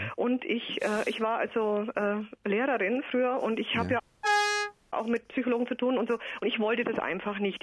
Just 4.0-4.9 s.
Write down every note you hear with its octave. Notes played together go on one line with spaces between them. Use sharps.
G#4 G#5